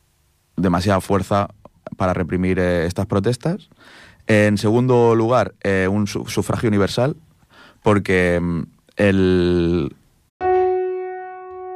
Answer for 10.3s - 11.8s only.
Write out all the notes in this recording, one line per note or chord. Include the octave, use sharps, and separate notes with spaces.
F#4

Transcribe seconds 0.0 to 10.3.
demasiada fuerza para reprimir eh, estas protestas. En segundo lugar, un su- sufragio universal, porque mm, el,